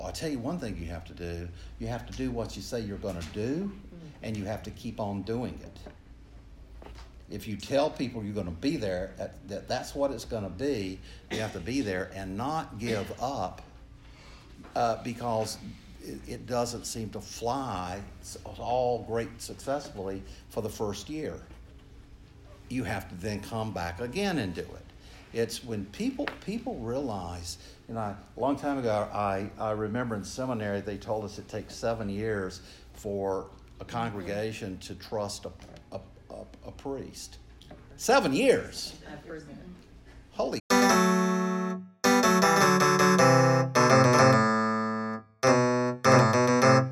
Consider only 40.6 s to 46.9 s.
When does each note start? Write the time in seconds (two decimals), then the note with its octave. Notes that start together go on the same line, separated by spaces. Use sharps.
40.70 G3 B3
40.82 G3
40.90 F#3 A3
42.04 G3 B3
42.23 F#3 A3
42.42 E3 G3
42.56 G3
42.61 D3 F#3
42.80 D3 F#3
42.99 D3 F#3
43.19 C3 E3
43.75 B2 D3
43.90 A2 C3
44.04 B2
44.13 D3
44.19 A2 C3
44.33 A2
45.43 C3
45.47 B2
46.05 A2 C3
46.12 B2
46.19 A2
46.33 B2
46.48 B2
46.62 A2 C3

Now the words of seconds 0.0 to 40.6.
I'll tell you one thing you have to do you have to do what you say you're going to do, and you have to keep on doing it if you tell people you're going to be there, that that's what it's going to be, you have to be there and not give up uh, because it, it, doesn't seem to fly all great successfully for the first year. You have to then come back again and do it. It's when people people realize, you know, a long time ago, I, I remember in seminary they told us it takes seven years for a congregation to trust a, a, a, priest. Seven years. Holy